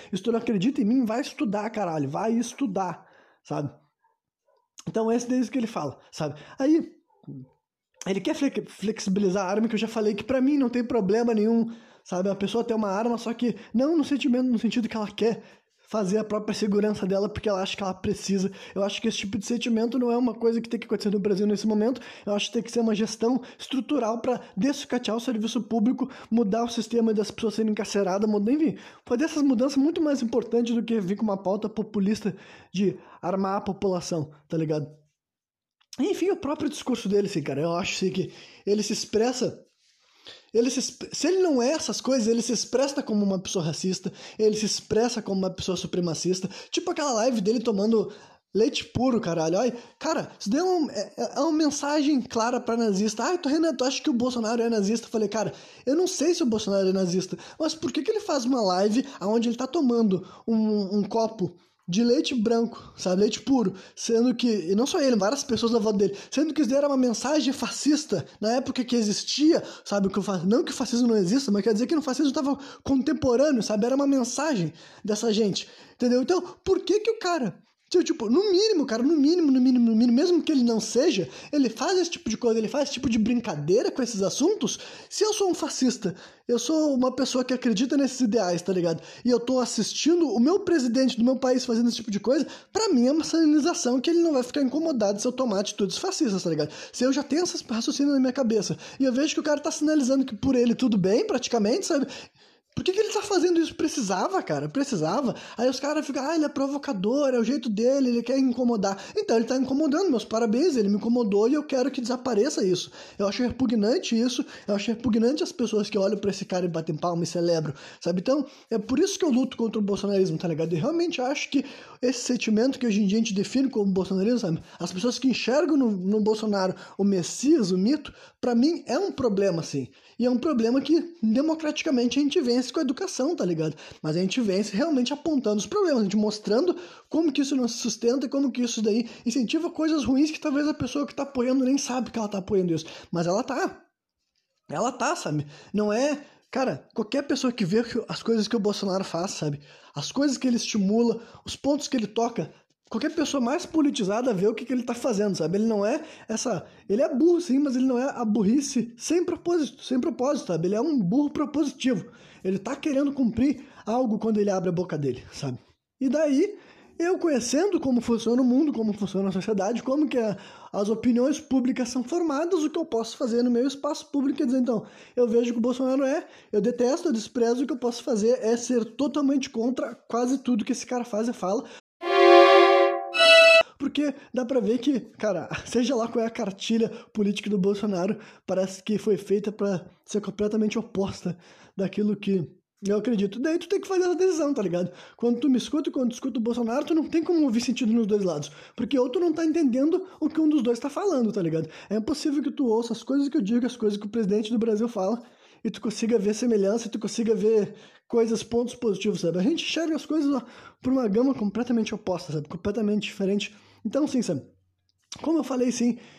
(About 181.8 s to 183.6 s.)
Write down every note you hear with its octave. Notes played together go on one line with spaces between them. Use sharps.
F4 G4 C#5
E5 E6 F#6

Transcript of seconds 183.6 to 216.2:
porque dá pra ver que, cara, seja lá qual é a cartilha política do Bolsonaro, parece que foi feita para ser completamente oposta daquilo que eu acredito. Daí tu tem que fazer essa decisão, tá ligado? Quando tu me escuta e quando tu escuta o Bolsonaro, tu não tem como ouvir sentido nos dois lados. Porque ou tu não tá entendendo o que um dos dois tá falando, tá ligado? É impossível que tu ouça as coisas que eu digo, as coisas que o presidente do Brasil fala, e tu consiga ver semelhança, e tu consiga ver coisas, pontos positivos, sabe? A gente enxerga as coisas ó, por uma gama completamente oposta, sabe? Completamente diferente. Então, sim, sabe? Como eu falei, sim,